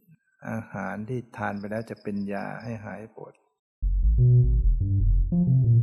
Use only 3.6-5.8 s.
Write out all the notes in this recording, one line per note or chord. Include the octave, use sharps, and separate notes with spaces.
F#1
G#1
B2
G#1
E1
G2
F1
F3
C3
A#2